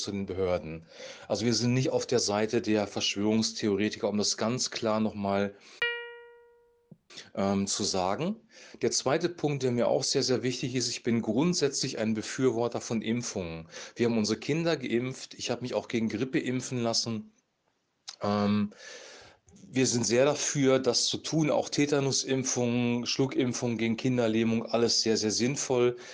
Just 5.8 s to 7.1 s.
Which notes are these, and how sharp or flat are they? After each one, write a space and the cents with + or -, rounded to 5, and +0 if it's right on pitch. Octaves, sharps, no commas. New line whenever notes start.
A#4 +30